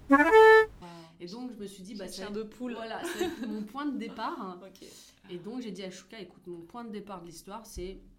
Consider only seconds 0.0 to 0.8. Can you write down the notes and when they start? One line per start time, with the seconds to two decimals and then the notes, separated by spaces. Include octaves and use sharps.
0.09 C#4
0.17 D4
0.24 E4
0.31 A4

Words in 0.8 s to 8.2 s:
Et donc, je me suis dit, bah, c'est de poule. voilà, c'est mon point de départ. hein. Ok. Et donc, j'ai dit à Chouka Écoute, mon point de départ de l'histoire, c'est